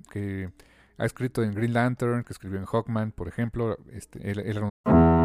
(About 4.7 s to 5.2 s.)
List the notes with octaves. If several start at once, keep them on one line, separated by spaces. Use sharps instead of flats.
E2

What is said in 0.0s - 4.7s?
que ha escrito en Green Lantern, que escribió en Hawkman, por ejemplo, este, él, era uno